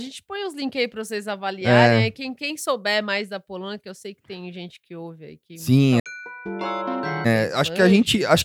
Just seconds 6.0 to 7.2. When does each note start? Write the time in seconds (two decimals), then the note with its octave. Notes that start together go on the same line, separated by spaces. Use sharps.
6.06 F#6 D7
6.26 B4
6.46 G3 F4 A4
6.61 E4 C#5 F5 G#5 A#5 C6 C#6 E6
6.87 C4 F4 B5
7.03 D3 D#3 G#4 F#5 G6 B6 C7